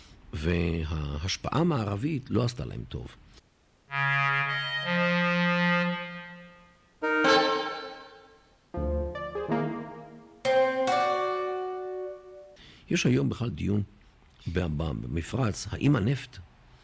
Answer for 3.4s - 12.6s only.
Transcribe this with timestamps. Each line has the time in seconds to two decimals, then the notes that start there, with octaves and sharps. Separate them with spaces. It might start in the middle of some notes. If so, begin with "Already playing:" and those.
3.90 C#3
4.48 D#5
4.84 F3
7.03 D#4 A#4
7.24 C4 A4
8.74 D2 F3
9.15 D5
9.35 G#4 C5
9.48 D#3 E3 G#3 A#3
10.45 C4
10.87 F#4 D5